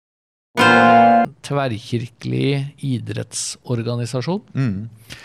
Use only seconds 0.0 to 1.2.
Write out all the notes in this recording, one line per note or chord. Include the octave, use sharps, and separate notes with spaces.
A#2 A#3 B3 F4 C5 F5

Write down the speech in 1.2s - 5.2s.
tverrkirkelig idrettsorganisasjon. Mm.